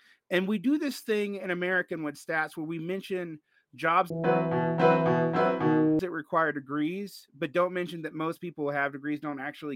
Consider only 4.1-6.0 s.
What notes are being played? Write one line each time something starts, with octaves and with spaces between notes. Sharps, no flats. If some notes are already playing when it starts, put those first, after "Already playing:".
Already playing: E3
F#3 C4 E4 B4
B2
F#3 C4 E4 B4
B2
F#3 C4 E4 B4
B2 D#3